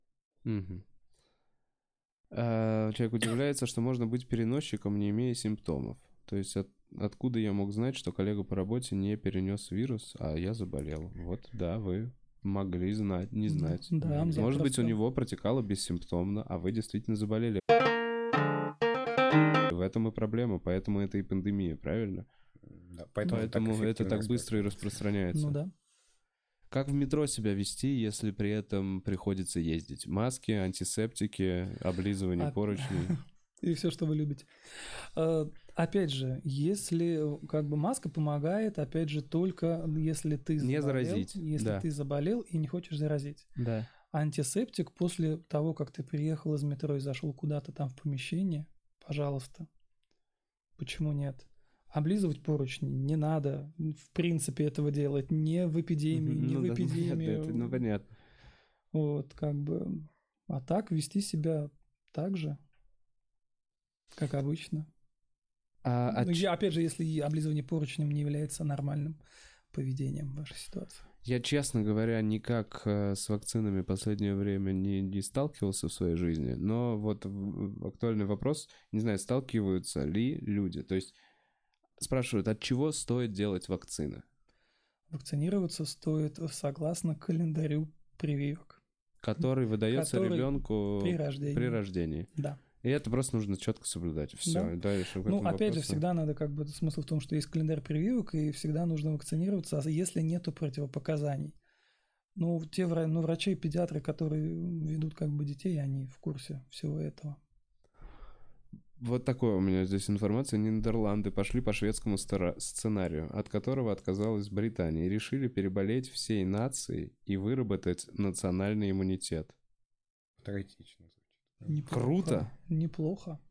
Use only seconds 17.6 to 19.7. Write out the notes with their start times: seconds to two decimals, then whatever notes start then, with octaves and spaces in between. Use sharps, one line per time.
17.69 A#3
17.80 C4
17.85 A#3
18.33 D3 F3 G#3 C4
18.82 A#3
18.94 C4
19.06 A#3
19.17 C4
19.30 D#3 G#3 D4
19.54 C4